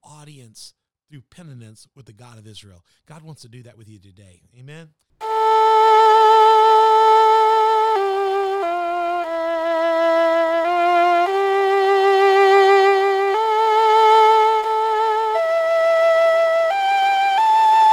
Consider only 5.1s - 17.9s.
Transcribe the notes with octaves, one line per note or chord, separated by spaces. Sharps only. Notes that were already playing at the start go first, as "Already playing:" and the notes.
A4
G4
F4
E4
F4
G4
A4
A4
E5
G5
A5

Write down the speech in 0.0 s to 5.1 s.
audience through penitence with the God of Israel? God wants to do that with you today. Amen.